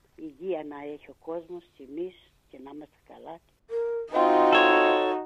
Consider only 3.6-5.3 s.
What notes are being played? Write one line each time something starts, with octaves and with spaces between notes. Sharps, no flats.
A#4
C4 D#4 F4 F#4 D#5
A4 C#5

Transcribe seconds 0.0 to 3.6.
Υγεία να έχει ο κόσμος και εμείς και να είμαστε καλά